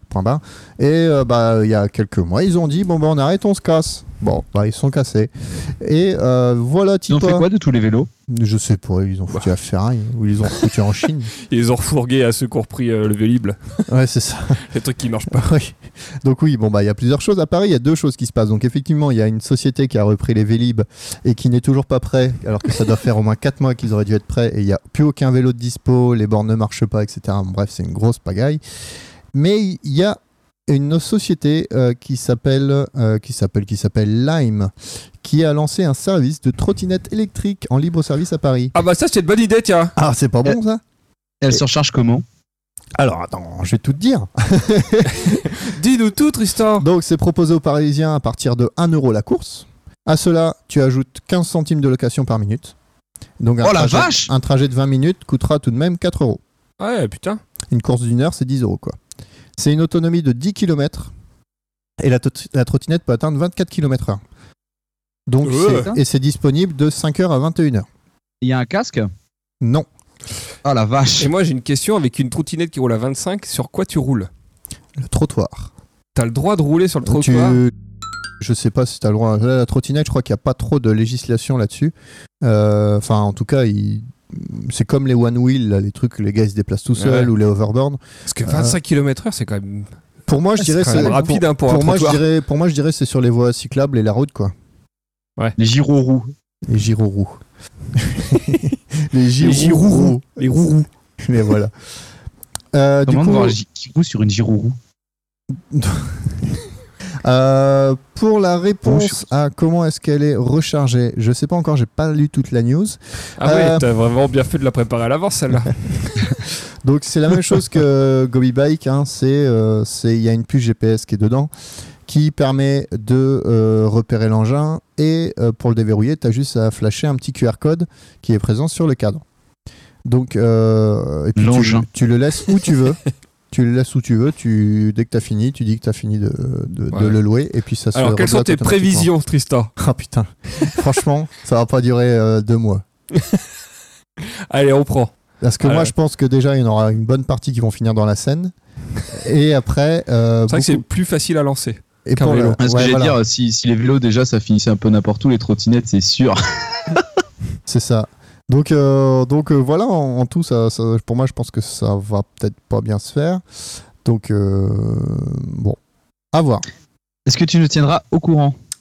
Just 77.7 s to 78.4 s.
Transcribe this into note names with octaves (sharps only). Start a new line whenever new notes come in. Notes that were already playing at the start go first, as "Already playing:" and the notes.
Already playing: G#1 G#2 F3 G#3
E6
F6
G6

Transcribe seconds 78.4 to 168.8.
je sais pas si tu as le droit. Là, la trottinette, je crois qu'il n'y a pas trop de législation là-dessus. Euh, Enfin, en tout cas, il- c'est comme les one wheel, là, les trucs, les gars ils se déplacent tout seuls Ouais. ou les overboard. Parce que 25 km/h, c'est quand même. Pour moi, je dirais c'est rapide, hein, pour un moi, je dirais, pour moi, je dirais c'est sur les voies cyclables et la route, quoi. Les gyroroues. Les gyroroues. les gyroroues. Les rourous. Mais voilà. Euh, du Comment coup, voir un sur une gyrourou euh, pour la réponse Bonjour. à comment est-ce qu'elle est rechargée, je sais pas encore, j'ai pas lu toute la news. Ah Euh, ouais, t'as vraiment bien fait de la préparer à l'avance, celle-là. Donc c'est la même chose que Gobi Bike, hein, c'est euh, c'est- il y a une puce GPS qui est dedans qui permet de euh, repérer l'engin et euh, pour le déverrouiller, tu as juste à flasher un petit QR code qui est présent sur le cadre. Donc, euh, et puis tu, L'engin. tu le laisses où tu veux. tu le laisses où tu veux. Tu, dès que tu as fini, tu dis que tu as fini de, de- de Ouais. le louer. Et puis ça se Alors, quelles sont tes prévisions, Tristan? Ah putain. Franchement, ça va pas durer euh, deux mois. Allez, on prend. Parce que moi, ouais. je pense que déjà, il y en aura une bonne partie qui vont finir dans la Seine. Et après. euh, C'est vrai que c'est plus facile à lancer. et pour vélo. le- Ah, Ce que ouais, j'allais voilà, dire, si, si les vélos déjà ça finissait un peu n'importe où, les trottinettes c'est sûr. C'est ça. Donc, euh, donc euh, voilà, en, en tout, ça, ça- pour moi, je pense que ça va peut-être pas bien se faire. Donc, euh, bon, à voir. Est-ce que tu nous tiendras au courant?